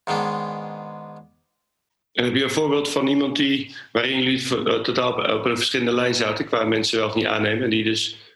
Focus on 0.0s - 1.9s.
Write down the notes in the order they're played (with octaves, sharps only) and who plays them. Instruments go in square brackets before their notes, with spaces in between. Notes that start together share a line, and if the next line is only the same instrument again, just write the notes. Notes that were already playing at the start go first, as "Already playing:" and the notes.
[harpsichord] G#2 D#3 G#3 B3 D4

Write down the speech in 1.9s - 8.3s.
En heb je een voorbeeld van iemand die, waarin jullie eh, totaal op een verschillende lijn zaten, qua mensen wel of niet aannemen, en die dus